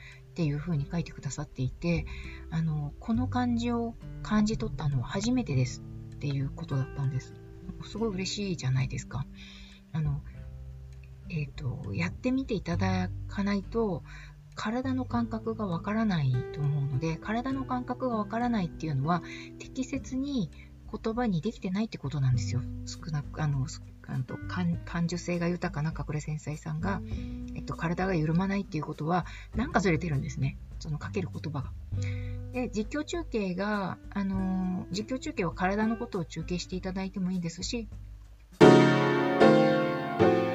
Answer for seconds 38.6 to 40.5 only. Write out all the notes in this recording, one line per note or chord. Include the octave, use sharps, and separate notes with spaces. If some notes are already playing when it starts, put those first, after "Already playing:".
C#3 F3 A3 D#4 F#4
D#3 A3 C4 F4 C5
A2 F3 C4 F#4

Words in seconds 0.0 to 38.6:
ていう風に書いてくださっていて、あの、この感じを感じ取ったのは初めてですっていうことだったんです。すごい嬉しいじゃないですか。あの、えっ、ー、と、やってみていただかないと、体の感覚がわからないと思うので、体の感覚がわからないっていうのは、適切に言葉にできてないってことなんですよ。少なく、あの、あの感感受性が豊かな隠れ繊細さんが、えっと、体が緩まないっていうことは、なんかずれてるんですね。そのかける言葉が。で、実況中継が、あの実況中継は体のことを中継していただいてもいいですし、